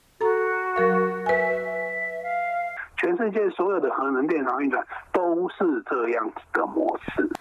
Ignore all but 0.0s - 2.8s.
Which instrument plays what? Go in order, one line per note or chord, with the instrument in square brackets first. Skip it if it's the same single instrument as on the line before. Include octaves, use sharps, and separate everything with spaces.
[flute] F#4 [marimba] A4 A#5
[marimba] F#3 A#4 F5
[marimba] B4 G#5 [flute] E5
[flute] E5
F5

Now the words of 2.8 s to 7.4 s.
全世界所有的核能电厂运转都是这样子的模式。